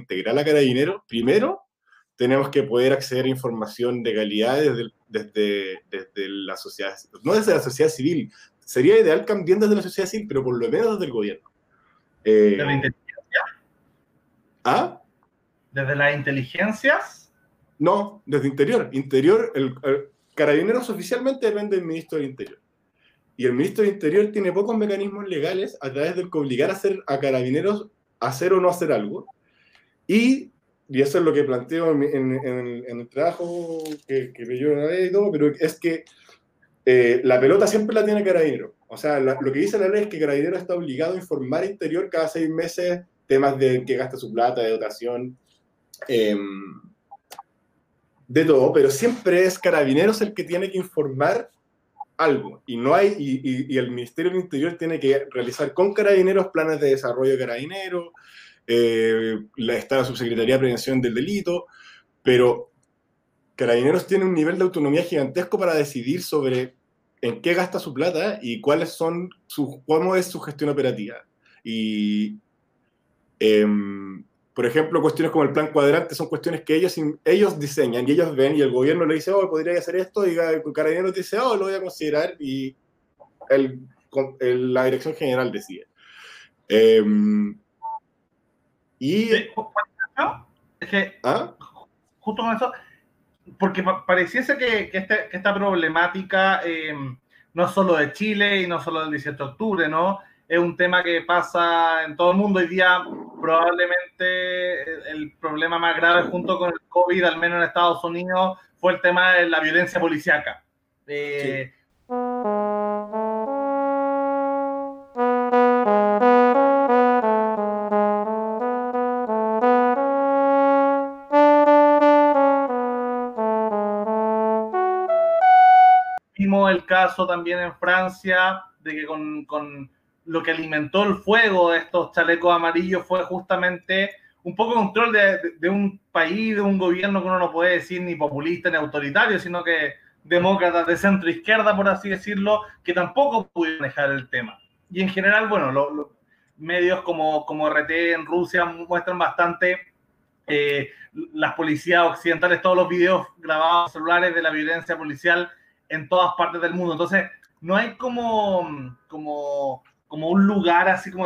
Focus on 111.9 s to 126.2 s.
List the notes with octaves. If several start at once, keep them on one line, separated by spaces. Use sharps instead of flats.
B3
G#3
A3
C#4
B3
B3
G#3
B3
C#4
B3
A3
G#3
G#3
A3
B3
B3
A3
B3
C#4
D4
D4
D4
C#4
B3
A3
G#3
A3
F#4
E5
F#5